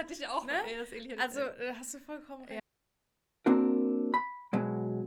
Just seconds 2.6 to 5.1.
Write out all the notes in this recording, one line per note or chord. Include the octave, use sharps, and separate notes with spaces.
A#3 C4 D4 F#4 A#4
B5
B2 F#3 G#3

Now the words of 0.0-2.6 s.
hatte ich auch. Ne? Das hatte Also äh, hast du vollkommen recht.